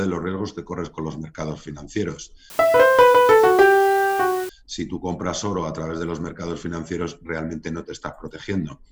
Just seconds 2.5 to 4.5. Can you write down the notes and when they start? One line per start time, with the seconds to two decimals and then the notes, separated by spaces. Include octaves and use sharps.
2.59 E5
2.74 B4
2.79 C5
2.99 B4
3.14 B4
3.29 A4
3.43 F#4
3.59 G4
4.19 F#4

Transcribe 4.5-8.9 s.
Si tú compras oro a través de los mercados financieros, realmente no te estás protegiendo,